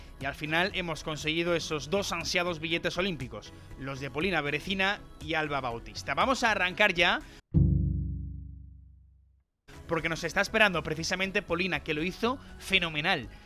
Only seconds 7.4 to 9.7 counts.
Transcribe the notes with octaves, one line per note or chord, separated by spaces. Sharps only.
C2 F#2 C#3 E3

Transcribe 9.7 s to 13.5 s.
porque nos está esperando precisamente Polina, que lo hizo fenomenal